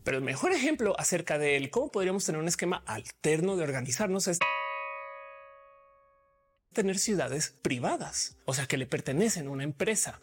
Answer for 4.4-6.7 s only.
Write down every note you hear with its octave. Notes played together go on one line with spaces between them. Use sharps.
C#5 D#5 B5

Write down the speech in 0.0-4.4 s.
Pero el mejor ejemplo acerca de cómo podríamos tener un esquema alterno de organizarnos es